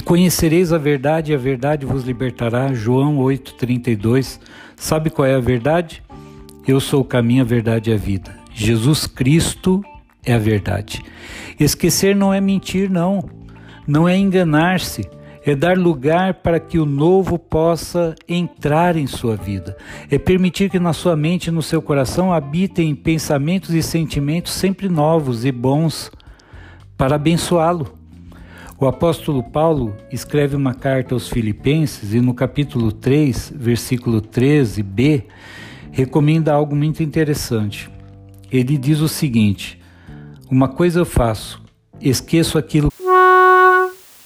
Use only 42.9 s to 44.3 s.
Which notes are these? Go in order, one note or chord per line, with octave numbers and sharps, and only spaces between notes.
F#4